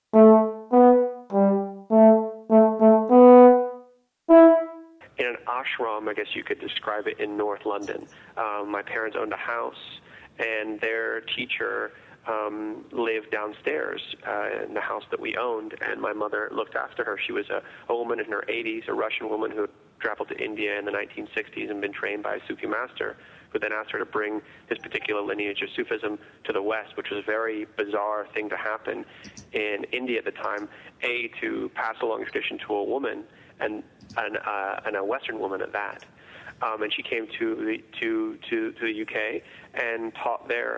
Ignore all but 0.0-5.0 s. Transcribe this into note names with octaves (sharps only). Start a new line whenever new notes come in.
A3
B3
G3
A3
A3
A3
B3
E4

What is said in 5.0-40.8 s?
in an ashram, I guess you could describe it, in North London. Um, my parents owned a house, and their teacher um, lived downstairs uh, in the house that we owned, and my mother looked after her. She was a, a woman in her 80s, a Russian woman who traveled to India in the 1960s and been trained by a Sufi master, who then asked her to bring his particular lineage of Sufism to the West, which was a very bizarre thing to happen in India at the time. A to pass along tradition to a woman, and and, uh, and a Western woman at that. Um, and she came to the to, to to the UK and taught there.